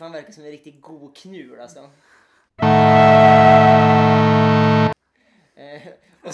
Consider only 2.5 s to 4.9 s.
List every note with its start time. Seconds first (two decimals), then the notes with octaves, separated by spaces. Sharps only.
2.62 A2 D#3 A3 E5 F#5